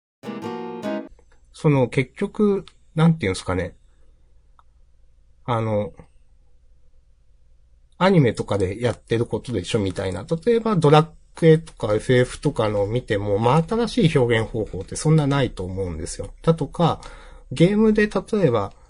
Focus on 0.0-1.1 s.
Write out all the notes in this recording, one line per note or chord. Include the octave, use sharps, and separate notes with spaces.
C3 E3 G3 G#3 A#3
F3 A#3 F#4
G3 G#3 B3 C#4 D#4 E4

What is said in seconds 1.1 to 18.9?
その結局、なんていうんですかね。あの、アニメとかでやってることでしょみたいな。例えばドラックエとか FF とかのを見ても、まあ新しい表現方法ってそんなないと思うんですよ。だとか、ゲームで例えば